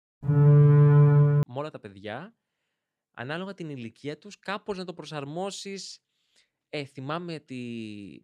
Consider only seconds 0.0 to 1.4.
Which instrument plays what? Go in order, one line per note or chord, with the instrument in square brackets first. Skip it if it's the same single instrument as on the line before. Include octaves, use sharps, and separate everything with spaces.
[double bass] D3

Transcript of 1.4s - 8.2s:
με όλα τα παιδιά, ανάλογα την ηλικία τους, κάπως να το προσαρμόσεις. Ε, θυμάμαι ότι